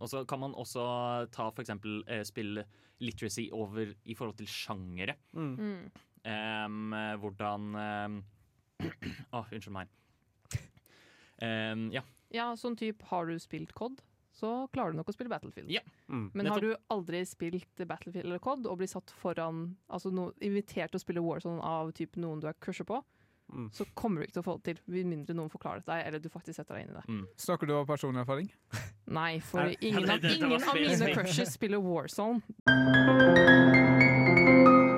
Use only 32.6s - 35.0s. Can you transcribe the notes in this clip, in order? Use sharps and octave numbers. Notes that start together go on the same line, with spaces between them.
C3 G6
C3
G#6
C4
G6
F3
A#6
C3 G#6
C3
C7
C3
C#7
C3
F3 C7
C#7
C4 C7
C4 D#6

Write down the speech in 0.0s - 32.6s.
Og så kan man også ta eksempel eh, spill literacy over i forhold til sjangere. Mm. Um, hvordan em, Å, unnskyld meg. Um, ja. Ja, sånn type har du spilt COD, så klarer du nok å spille Battlefield. Ja. Mm. Men har du aldri spilt Battlefield eller COD og blir satt foran Altså no, invitert til å spille Warzone av type noen du er crusher på, Mm. så kommer du ikke til å få det til. Med mindre noen forklarer det deg, eller du faktisk setter deg inn i det. Mm. Snakker du av personlig erfaring? Nei, for ingen, av, ingen av mine crushes spiller Warzone.